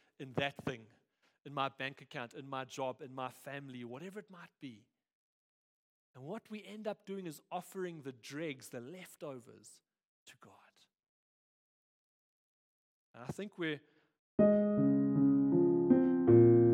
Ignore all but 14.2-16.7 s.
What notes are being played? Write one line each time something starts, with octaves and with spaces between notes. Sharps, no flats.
G#3 D#5
C#3
C#3
F3
C4
A#2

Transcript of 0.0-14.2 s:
in that thing, in my bank account, in my job, in my family, whatever it might be. And what we end up doing is offering the dregs, the leftovers, to God. And I think we're